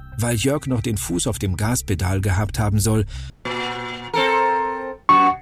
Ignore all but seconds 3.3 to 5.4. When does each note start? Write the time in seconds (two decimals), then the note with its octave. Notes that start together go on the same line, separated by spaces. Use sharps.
3.45 A#2
4.13 C4 A4 A#4
5.09 F#2 B3 F#4 C#6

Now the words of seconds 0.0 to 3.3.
Weil Jörg noch den Fuß auf dem Gaspedal gehabt haben soll,